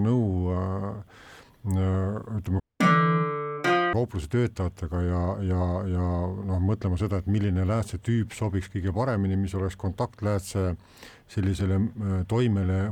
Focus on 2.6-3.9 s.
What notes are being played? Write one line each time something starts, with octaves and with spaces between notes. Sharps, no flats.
D3 E3
F3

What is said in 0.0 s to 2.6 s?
nõu äh, ütleme,